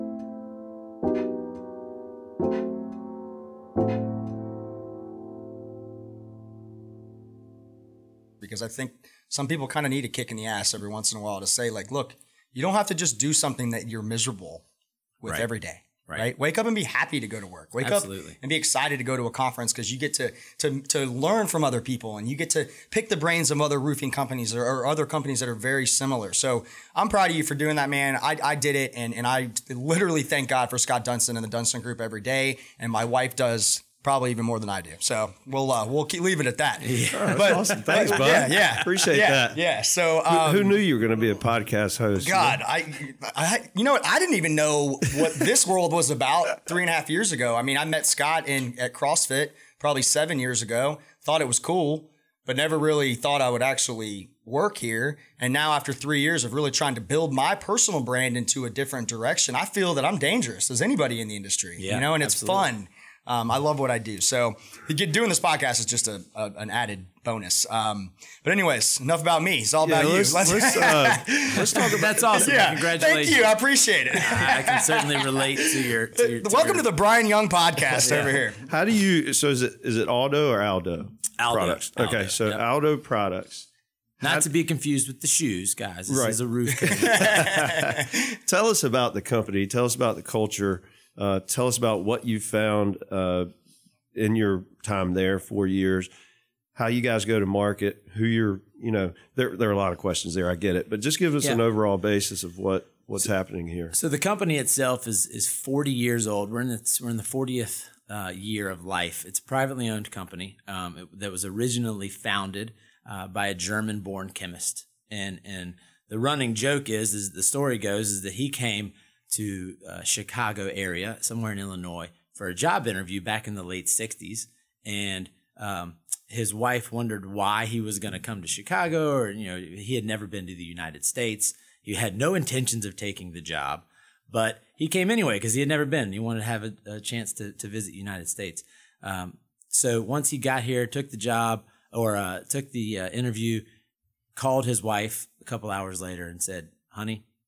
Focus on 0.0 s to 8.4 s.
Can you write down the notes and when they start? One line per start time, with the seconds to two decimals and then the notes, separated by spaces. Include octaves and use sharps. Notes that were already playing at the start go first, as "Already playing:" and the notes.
Already playing: A3 C4 E4
1.03 F#3 B3 D#4 G4
2.39 F#3 A3 C4
3.76 A2 F#3 A3 C4 F#4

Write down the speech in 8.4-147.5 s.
because I think some people kind of need a kick in the ass every once in a while to say, like, look, you don't have to just do something that you're miserable with Right. every day. Right. Right. Wake up and be happy to go to work. Wake Absolutely. up and be excited to go to a conference because you get to, to to learn from other people and you get to pick the brains of other roofing companies or, or other companies that are very similar. So I'm proud of you for doing that, man. I, I did it and and I literally thank God for Scott Dunston and the Dunston Group every day. And my wife does probably even more than I do. So we'll uh, we'll keep leave it at that. That's awesome. Thanks, bud. Yeah, yeah. Appreciate yeah, that. Yeah. So um, Who knew you were going to be a podcast host? God, I, I, you know what? I didn't even know what this world was about three and a half years ago. I mean, I met Scott in at CrossFit probably seven years ago. Thought it was cool, but never really thought I would actually work here. And now, after three years of really trying to build my personal brand into a different direction, I feel that I'm dangerous as anybody in the industry. Yeah, you know, and it's absolutely. fun. Um, I love what I do. So doing this podcast is just a, a an added bonus. Um, but anyways, enough about me. It's all Yeah, about you. let's, let's, uh, let's talk about That's awesome. yeah, Congratulations. Thank you. I appreciate it. I I can certainly relate to your. To your to Welcome your- to the Brian Young podcast over here. How do you? So is it is it Aldo or Aldo? Aldo. products. Aldo, Okay, so yep. Aldo products. Not to be confused with the shoes, guys. This Right. is a roof. Tell us about the company. Tell us about the culture. Uh, tell us about what you found uh, in your time there, four years. How you guys go to market. Who you're. You know, there there are a lot of questions there. I get it, but just give us Yeah. an overall basis of what what's happening here. So the company itself is is 40 years old. We're in the we're in the 40th uh, year of life. It's a privately owned company um, it- that was originally founded uh, by a German-born chemist, and and the running joke is, is the story goes, is that he came to uh, Chicago area, somewhere in Illinois, for a job interview back in the late 60s, and um, his wife wondered why he was going to come to Chicago, or you know, he had never been to the United States. He had no intentions of taking the job, but he came anyway because he had never been. He wanted to have a, a chance to, to visit the United States. Um, so once he got here, took the job or uh, took the uh, interview, called his wife a couple hours later and said, "Honey,